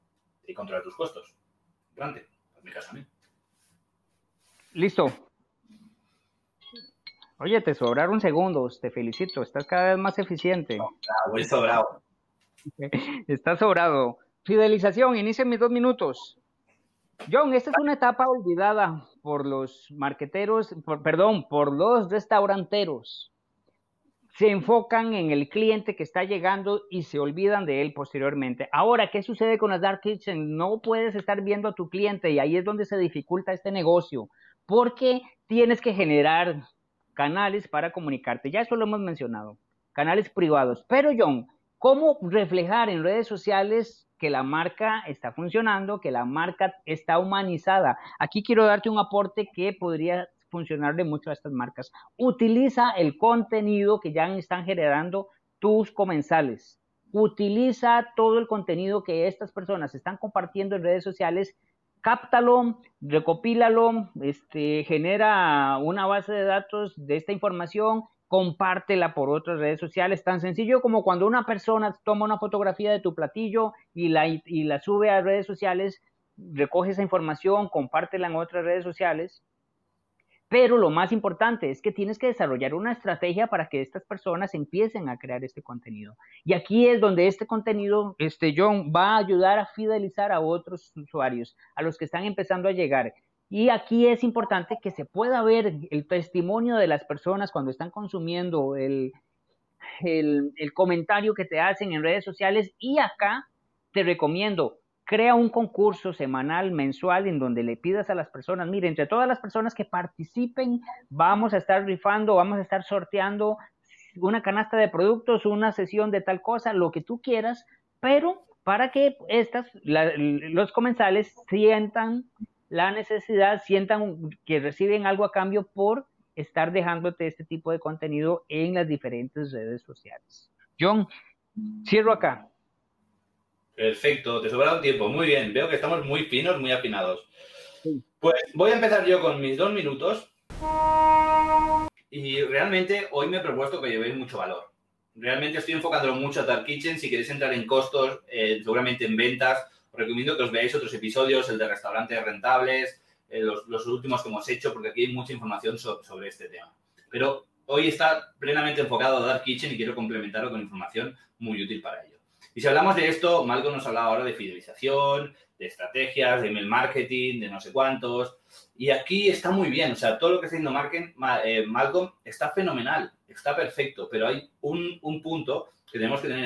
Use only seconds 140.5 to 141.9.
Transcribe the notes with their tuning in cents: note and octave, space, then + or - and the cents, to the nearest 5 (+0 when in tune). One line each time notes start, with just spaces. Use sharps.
D#4 +10